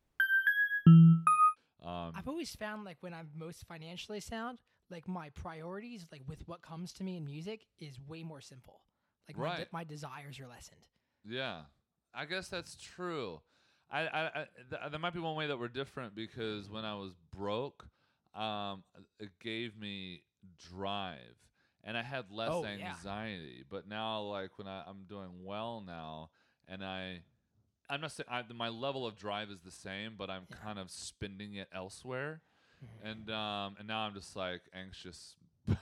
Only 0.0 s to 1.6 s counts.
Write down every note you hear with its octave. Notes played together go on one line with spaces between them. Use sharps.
G6
G#6
E3
D#6